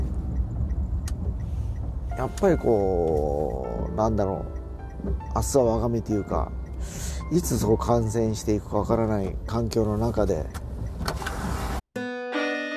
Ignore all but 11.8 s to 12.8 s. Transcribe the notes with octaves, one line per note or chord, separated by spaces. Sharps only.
B3
D4 D#5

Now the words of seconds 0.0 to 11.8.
やっぱりこうなんだろう。明日は我が身というかいつそう感染していくかわからない環境の中で